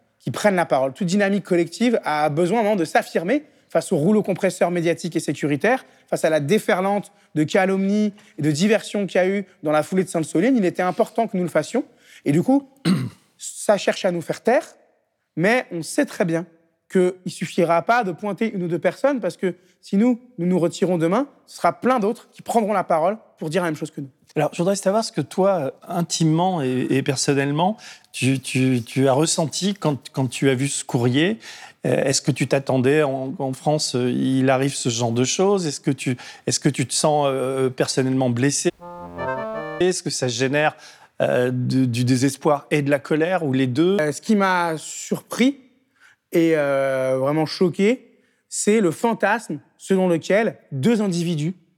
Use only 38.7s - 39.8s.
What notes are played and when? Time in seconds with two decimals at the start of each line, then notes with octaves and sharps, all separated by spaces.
38.80 F3
38.99 F2
39.17 C3 D5
39.27 C5
39.36 A3 D5
39.54 D#3 D5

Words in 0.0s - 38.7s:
qui prennent la parole. Toute dynamique collective a besoin de s'affirmer face au rouleau compresseur médiatique et sécuritaire, face à la déferlante de calomnies et de diversions qu'il y a eu dans la foulée de Sainte-Soline. Il était important que nous le fassions. Et du coup, ça cherche à nous faire taire, mais on sait très bien qu'il ne suffira pas de pointer une ou deux personnes, parce que si nous, nous nous retirons demain, ce sera plein d'autres qui prendront la parole pour dire la même chose que nous. Alors, je voudrais savoir ce que toi, intimement et, personnellement, tu, as ressenti quand, tu as vu ce courrier. Euh, est-ce que tu t'attendais en, France, euh, il arrive ce genre de choses? Est-ce que tu, est-ce que tu te sens euh, personnellement blessé?